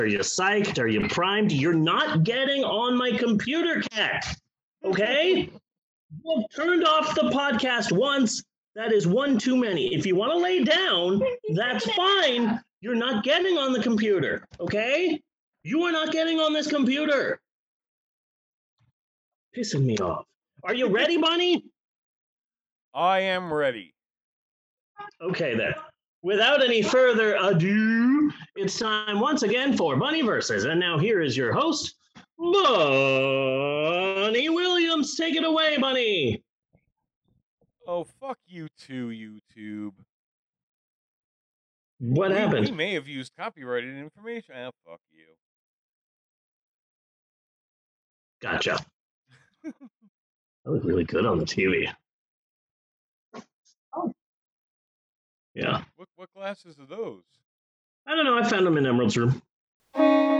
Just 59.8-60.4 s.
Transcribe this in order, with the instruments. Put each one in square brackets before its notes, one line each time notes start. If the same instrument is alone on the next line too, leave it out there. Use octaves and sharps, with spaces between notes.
[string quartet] C#4 D#4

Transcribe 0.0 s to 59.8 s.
Are you psyched? Are you primed? You're not getting on my computer, cat. Okay? You've turned off the podcast once. That is one too many. If you want to lay down, that's fine. You're not getting on the computer. Okay? You are not getting on this computer. Pissing me off. Are you ready, Bunny? I am ready. Okay, then. Without any further ado, it's time once again for Bunny Versus. And now here is your host, Bunny Williams. Take it away, Bunny. Oh, fuck you too, YouTube. What We- happened? We may have used copyrighted information. Ah, fuck you. Gotcha. that was really good on the TV. Oh. Yeah. What what glasses are those? I don't know. I found them in Emerald's room.